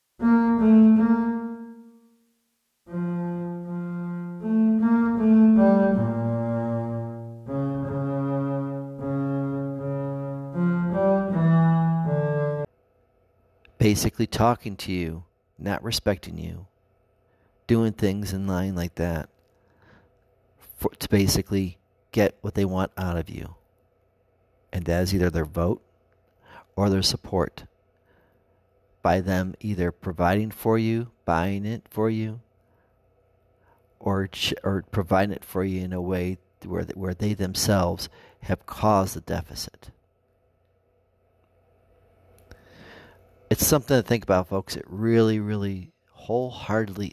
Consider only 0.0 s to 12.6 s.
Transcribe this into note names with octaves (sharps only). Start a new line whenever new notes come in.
A#3
A3
A#3
F3
F3
A3
A#3
A3
G3
A#2
C#3
C#3
C#3
C#3
F3
G3
E3
D3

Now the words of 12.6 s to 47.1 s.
Basically, talking to you, not respecting you, doing things in line like that, for, to basically get what they want out of you. And that is either their vote or their support by them either providing for you, buying it for you, or ch- or providing it for you in a way where they, where they themselves have caused the deficit. It's something to think about, folks. It really, really wholeheartedly